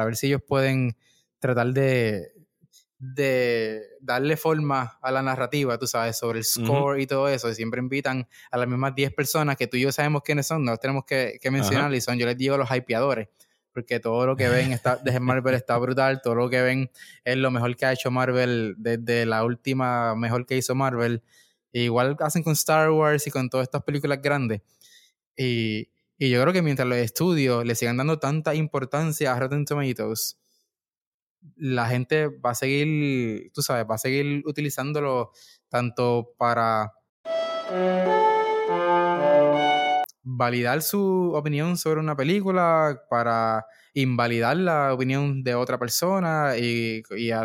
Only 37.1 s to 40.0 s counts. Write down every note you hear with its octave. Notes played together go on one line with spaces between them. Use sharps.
E5
F#3
A4
F3
D3
F#5